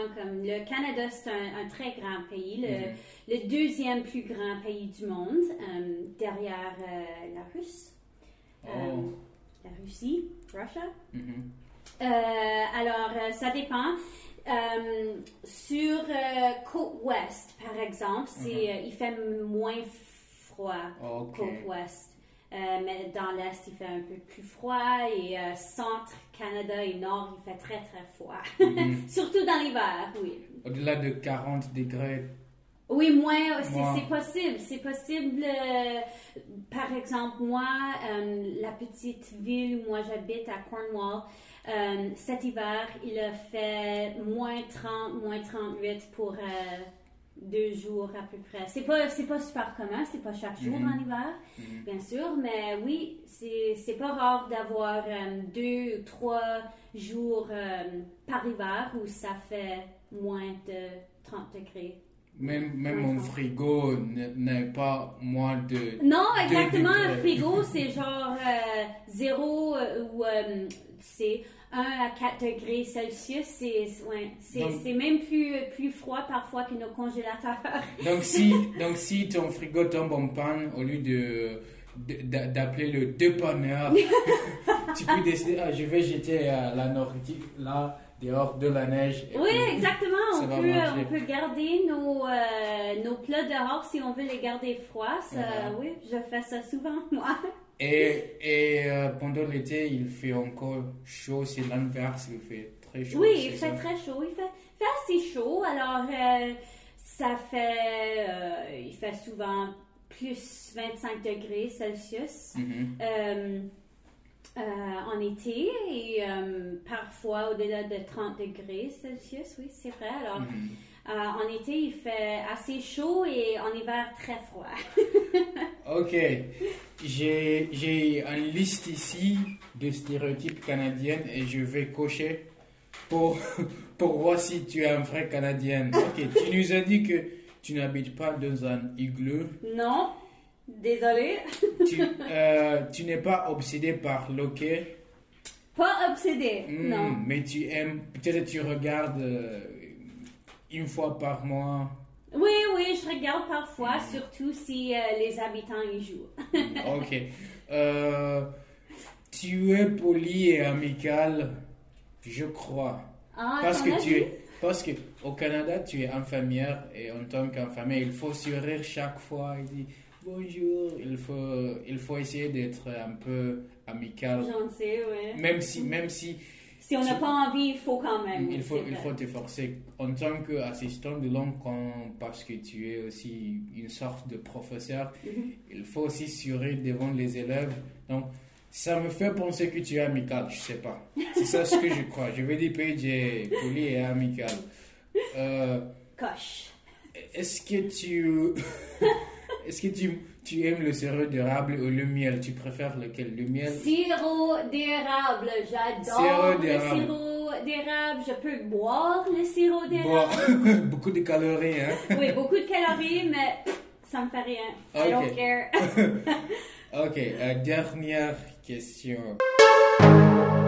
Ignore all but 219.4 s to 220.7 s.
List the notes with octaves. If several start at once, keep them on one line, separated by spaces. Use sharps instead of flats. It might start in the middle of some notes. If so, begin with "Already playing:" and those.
Already playing: C5
A4 C#5
G#2 D#3 G#3